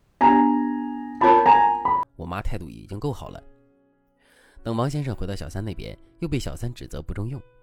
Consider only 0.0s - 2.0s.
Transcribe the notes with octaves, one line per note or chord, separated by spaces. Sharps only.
B3 D4 G4 G#5 A#5
C4 F4 A#4 C#5 A5 B5
G#5 A#5
B5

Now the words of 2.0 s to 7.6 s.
我妈态度已经够好了。”等王先生回到小三那边，又被小三指责不中用，